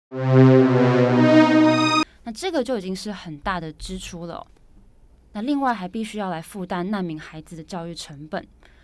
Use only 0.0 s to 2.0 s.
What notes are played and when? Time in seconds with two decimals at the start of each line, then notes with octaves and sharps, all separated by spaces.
0.11 C3
0.56 B2
1.06 D#4
1.59 D#6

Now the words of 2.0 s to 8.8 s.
那这个就已经是很大的支出了。那另外还必须要来负担难民孩子的教育成本。